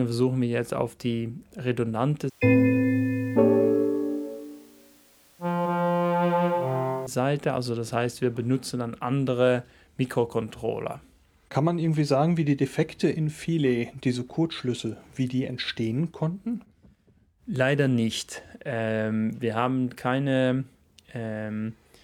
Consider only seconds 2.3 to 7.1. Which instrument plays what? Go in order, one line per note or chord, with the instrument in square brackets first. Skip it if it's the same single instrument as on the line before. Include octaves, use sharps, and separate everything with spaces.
[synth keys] A2 C4 B4 A6 C7 D#7
A#3 D4 G4 A4 C#5
[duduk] F3
F3
C3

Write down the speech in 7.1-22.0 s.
Seite, also das heißt, wir benutzen dann andere Mikrocontroller. Kann man irgendwie sagen, wie die Defekte in Philae, diese Kurzschlüsse, wie die entstehen konnten? Leider nicht. Ähm, wir haben keine ähm,